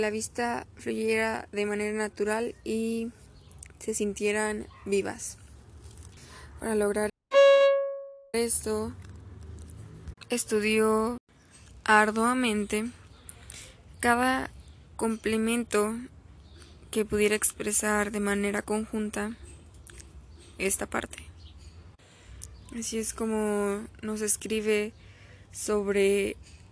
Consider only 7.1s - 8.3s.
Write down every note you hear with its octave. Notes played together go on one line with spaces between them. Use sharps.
C#5